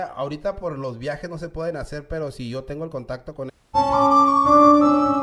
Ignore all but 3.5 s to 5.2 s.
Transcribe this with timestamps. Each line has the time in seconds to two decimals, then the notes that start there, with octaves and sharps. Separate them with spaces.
3.74 C#4 A5
3.93 D6
4.10 D6
4.27 C#6
4.45 D4 D6
4.80 C#4 E6